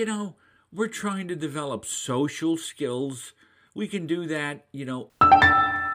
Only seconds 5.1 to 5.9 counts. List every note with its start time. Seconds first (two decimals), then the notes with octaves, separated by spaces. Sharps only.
5.21 E6
5.32 G5
5.42 A6